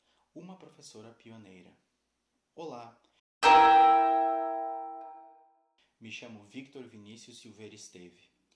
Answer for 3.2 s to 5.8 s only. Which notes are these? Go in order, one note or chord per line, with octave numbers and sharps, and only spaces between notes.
E4 A#4 G5 E6